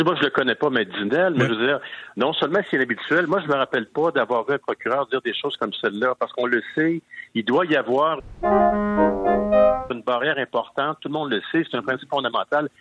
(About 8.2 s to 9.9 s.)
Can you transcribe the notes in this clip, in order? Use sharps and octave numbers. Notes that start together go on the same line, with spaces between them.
G#3 F4
G4
F4
G#3
G2 D#4
G#3 F4
C4 D#5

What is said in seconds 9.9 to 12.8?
une barrière importante, tout le monde le sait, c'est un principe fondamental